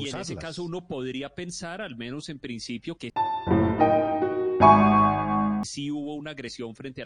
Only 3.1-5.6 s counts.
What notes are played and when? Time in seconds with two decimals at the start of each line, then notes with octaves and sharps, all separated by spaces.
3.16 A5
3.47 F#1 A2
3.78 D#4 A#4 D#5 G5
4.22 F#4
4.60 G#1 E5 G#5 C#6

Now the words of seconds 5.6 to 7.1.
sí hubo una agresión frente a